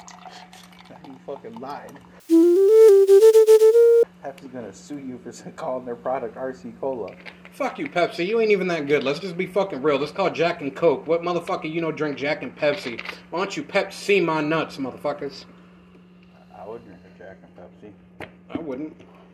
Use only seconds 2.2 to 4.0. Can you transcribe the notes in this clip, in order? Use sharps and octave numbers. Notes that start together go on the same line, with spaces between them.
E4
F4
G4
A4
G4
G4
A4
A4
A4
A4
A#4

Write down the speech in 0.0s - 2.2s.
You fucking lied.